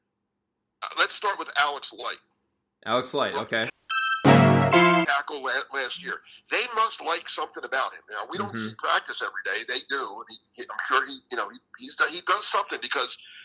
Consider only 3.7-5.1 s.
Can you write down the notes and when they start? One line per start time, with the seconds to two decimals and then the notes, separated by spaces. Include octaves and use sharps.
3.90 E6 G6
4.25 G#2 C#3 F#3 A#3 E5
4.72 F3 E4 F5 C6 C#7 E7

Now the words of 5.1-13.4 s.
Tackle last year. They must like something about him. Now we don't Mhm. see practice every day. They do. He, he, I'm sure he, you know, he, he's he does something because